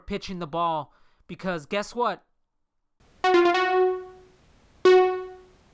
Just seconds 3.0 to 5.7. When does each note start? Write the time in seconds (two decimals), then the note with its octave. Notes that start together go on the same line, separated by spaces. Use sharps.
3.24 F#4
3.34 F4
3.45 F4
3.54 F#4
4.85 F#4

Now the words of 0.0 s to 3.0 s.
pitching the ball. Because guess what?